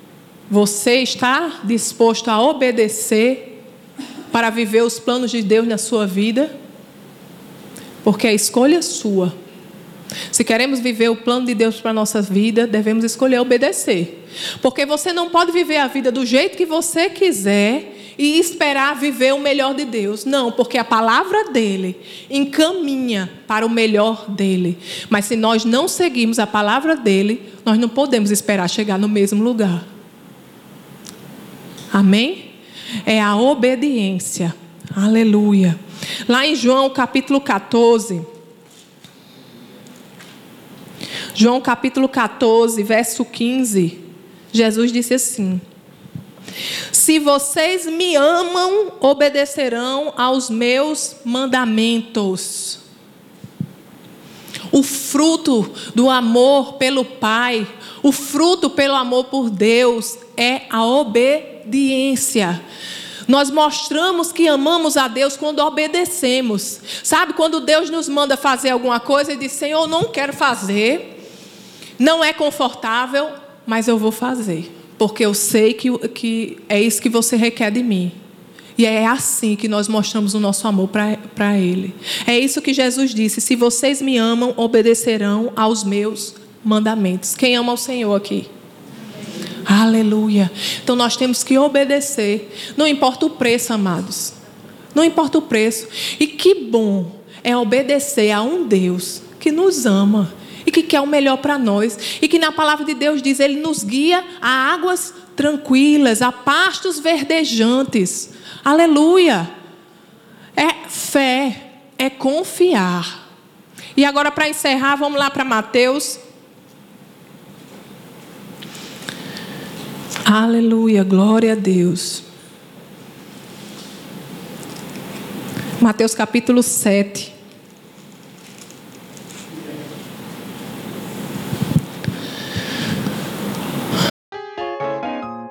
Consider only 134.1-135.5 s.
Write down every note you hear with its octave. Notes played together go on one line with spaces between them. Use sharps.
G4 G#4
F4 G#4 C#5 A5
C#3 A3 E4 G#4 C5 C#5
B3 C#4 D#4 F5 G#5
A#2 D#6